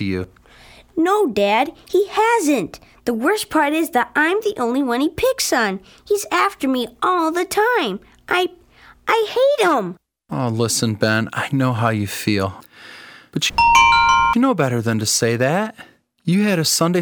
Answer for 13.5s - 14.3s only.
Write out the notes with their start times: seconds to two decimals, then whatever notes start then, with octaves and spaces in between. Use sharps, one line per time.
13.58 A#5
13.75 C6 D7
13.92 F6
14.09 C6